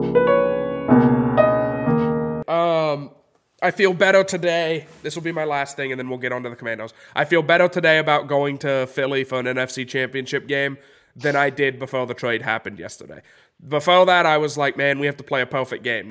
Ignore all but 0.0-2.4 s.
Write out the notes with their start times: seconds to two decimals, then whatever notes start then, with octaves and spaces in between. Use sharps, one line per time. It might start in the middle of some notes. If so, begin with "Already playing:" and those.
Already playing: C#2 C#3 F3 A#3
0.15 B4
0.27 C#5
0.88 C#2 B2 A#3
1.38 D#5
1.86 D#2 D#3 A#3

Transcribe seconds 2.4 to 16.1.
Um, I feel better today. This will be my last thing, and then we'll get on to the Commandos. I feel better today about going to Philly for an NFC Championship game than I did before the trade happened yesterday. Before that, I was like, man, we have to play a perfect game.